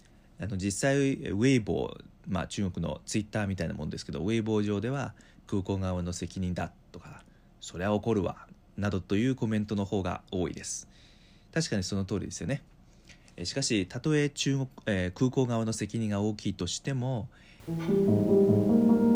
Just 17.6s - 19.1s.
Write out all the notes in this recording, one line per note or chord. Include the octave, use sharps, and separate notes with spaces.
E3
G3
G#2
G3
G#2
A#3
A#3